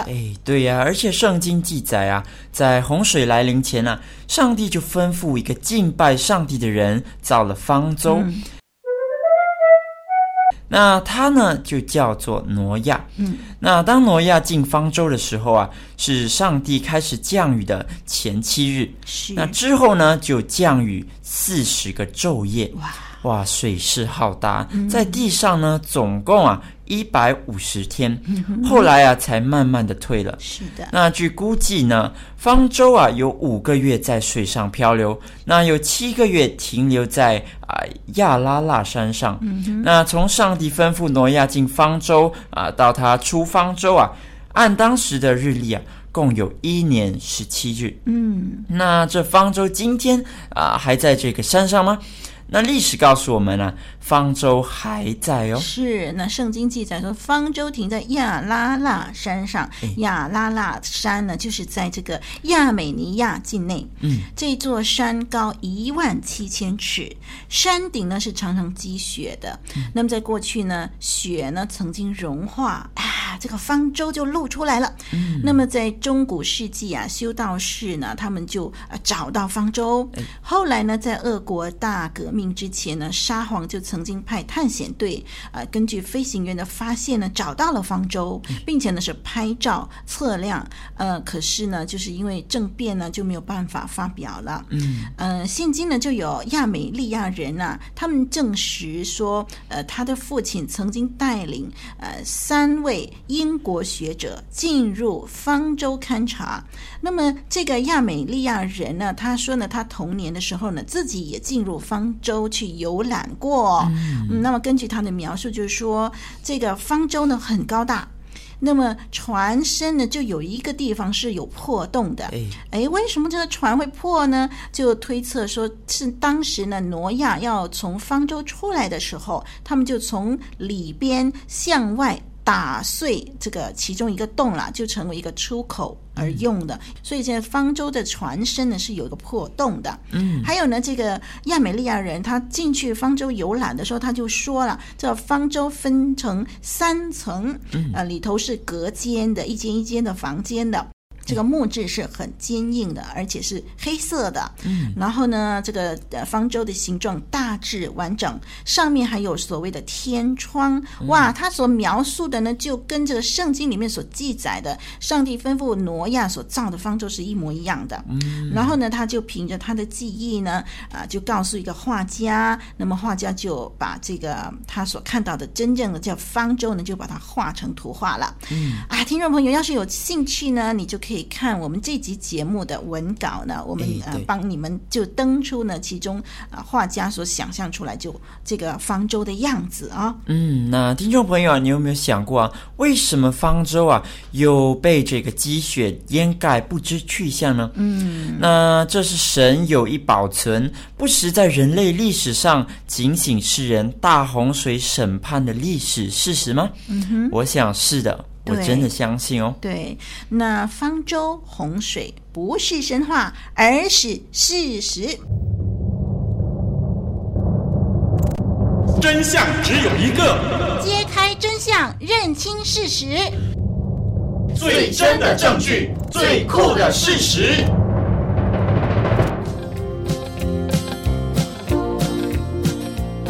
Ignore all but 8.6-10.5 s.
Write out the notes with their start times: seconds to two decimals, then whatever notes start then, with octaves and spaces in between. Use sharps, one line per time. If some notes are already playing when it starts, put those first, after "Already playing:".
8.84 B4
8.97 C5
9.10 D5
9.22 E5
9.34 F5
9.59 E5
10.09 F#5
10.34 F#5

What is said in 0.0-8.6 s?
哎，对呀、啊，而且圣经记载啊，在洪水来临前啊，上帝就吩咐一个敬拜上帝的人造了方舟，嗯、